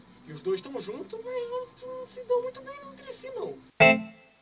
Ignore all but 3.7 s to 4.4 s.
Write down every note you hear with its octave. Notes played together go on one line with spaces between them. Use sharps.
A3 C4